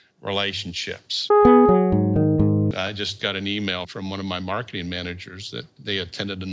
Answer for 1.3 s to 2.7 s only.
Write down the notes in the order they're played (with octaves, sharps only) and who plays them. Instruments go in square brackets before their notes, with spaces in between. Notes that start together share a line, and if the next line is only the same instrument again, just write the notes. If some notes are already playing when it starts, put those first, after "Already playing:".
Already playing: [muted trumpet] G#4
[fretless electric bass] B3
F#3
G#2
D#3
G#2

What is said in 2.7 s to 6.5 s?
I just got an email from one of my marketing managers that they attended an